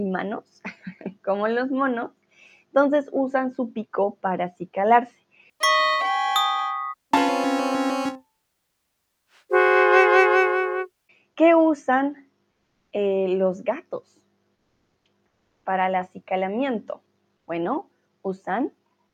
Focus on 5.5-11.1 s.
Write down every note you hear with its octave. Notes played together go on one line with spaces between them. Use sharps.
D#5 C#6 B6
G5 G#5
D#6
C4 C#4 F4 B4 A5
F#4 G#4 C5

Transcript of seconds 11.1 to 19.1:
¿Qué usan eh, los gatos para el acicalamiento? Bueno, usan